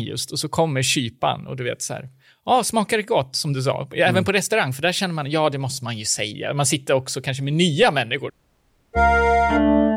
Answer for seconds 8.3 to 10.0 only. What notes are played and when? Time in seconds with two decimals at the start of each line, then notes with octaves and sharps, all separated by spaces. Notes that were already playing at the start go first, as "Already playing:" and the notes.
8.95 C#2 A#4 F5
9.50 A3 D4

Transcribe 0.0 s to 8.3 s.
just och så kommer kypan och du vet så här. Ja, smakar det gott som du sa? Även Mm. på restaurang, för där känner man, ja det måste man ju säga. Man sitter också kanske med nya människor.